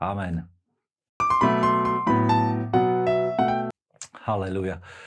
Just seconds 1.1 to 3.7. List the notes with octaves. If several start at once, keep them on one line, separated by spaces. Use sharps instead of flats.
D6
C6
B2 F#3 A3 B5
C6
C6
A2 F#3 B3 B5
A5
B2 F#3 B3 F#5
E5
B2 A3 F#5
G5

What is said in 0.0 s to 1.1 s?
Amen.